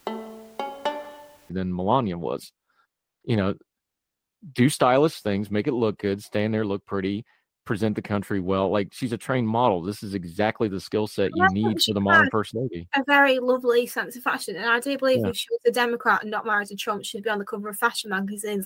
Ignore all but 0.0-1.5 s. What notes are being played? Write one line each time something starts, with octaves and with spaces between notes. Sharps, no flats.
A3
C#4
D4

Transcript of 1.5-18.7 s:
than Melania was. You know, do stylish things, make it look good, stand there, look pretty, present the country well. Like she's a trained model. This is exactly the skill set you Well, I think need for the modern lady. A very lovely sense of fashion, and I do believe Yeah. if she was a Democrat and not married to Trump, she'd be on the cover of fashion magazines.